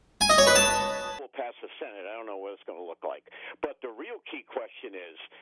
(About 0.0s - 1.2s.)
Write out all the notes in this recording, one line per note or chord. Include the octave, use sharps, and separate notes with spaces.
G#5
D#5
C#5
B4
A5